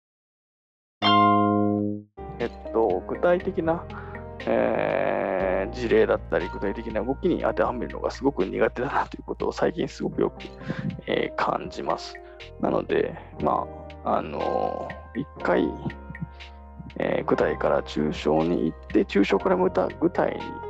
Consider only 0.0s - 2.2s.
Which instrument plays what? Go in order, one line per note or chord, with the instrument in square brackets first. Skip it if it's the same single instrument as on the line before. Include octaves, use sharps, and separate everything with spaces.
[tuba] G#2 [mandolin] F5 C6 F6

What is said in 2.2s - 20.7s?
えっと、具体的なえー、事例だったり具体的な動きに当てはめるのがすごく苦手だなということを最近すごくよく、えー、感じます。なので、まあ、あのー、一回、えー、具体から抽象に行って、抽象からまた具体に、